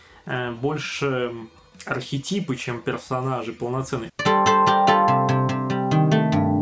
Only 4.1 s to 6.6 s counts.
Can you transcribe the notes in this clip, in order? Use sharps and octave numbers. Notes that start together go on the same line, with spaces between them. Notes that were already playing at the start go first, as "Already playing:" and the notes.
D5
G3 A4 C5
G3 A4 C5
G3 G4 A#4
G3 F4 A4
C3
C3
C3
G3
D#3
A3
G2